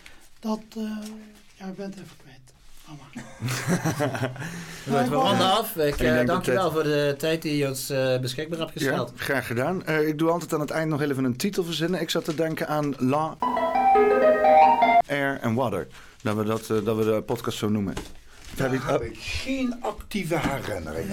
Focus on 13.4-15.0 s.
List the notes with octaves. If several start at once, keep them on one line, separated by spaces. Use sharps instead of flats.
B5
E5
G5
G#4
C5
D#5
G5
A#5
F5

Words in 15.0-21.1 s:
Air and Water. Dat we, dat, dat we de podcast zo noemen. Daar heb, heb ik geen actieve herinnering